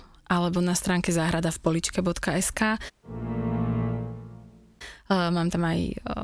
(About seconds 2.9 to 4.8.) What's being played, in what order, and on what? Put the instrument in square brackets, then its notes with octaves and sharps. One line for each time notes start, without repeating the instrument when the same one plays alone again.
[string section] A#1 A#2 E3 A3 A#3